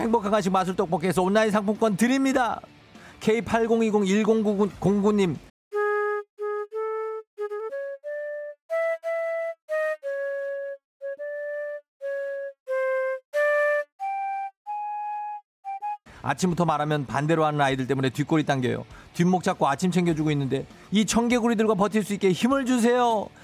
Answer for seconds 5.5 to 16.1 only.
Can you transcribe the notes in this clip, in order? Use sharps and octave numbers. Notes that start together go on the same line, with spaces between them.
G#4
G#4
A4
G#4
G#4
A4
C#5
D5
E5
E5
D#5
C#5
C#5
D5
C#5
C5
D5
G5
G#5
G5
G#5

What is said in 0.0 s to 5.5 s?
행복한 간식 마술 떡볶이에서 온라인 상품권 드립니다. K80201099님,